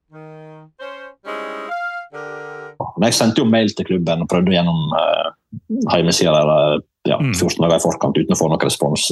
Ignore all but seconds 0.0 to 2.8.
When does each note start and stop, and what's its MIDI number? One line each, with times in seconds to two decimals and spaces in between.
0.11 0.62 51
0.80 1.07 61
0.80 1.07 72
1.25 1.67 55
1.25 1.67 56
1.25 1.67 60
1.25 1.67 61
1.25 1.67 63
1.25 1.67 64
1.69 2.00 77
2.13 2.68 50
2.13 2.68 67
2.13 2.68 70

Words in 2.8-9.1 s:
men jeg sendte jo mail til klubben og prøvde gjennom uh, hjemmesida ja, Mm. 14 dager i forkant uten å få noen respons.